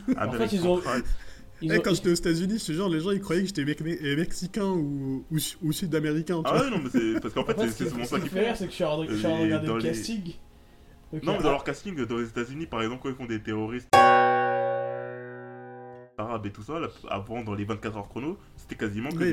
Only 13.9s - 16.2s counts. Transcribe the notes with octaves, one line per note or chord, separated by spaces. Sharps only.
B2 B4 C#5 G5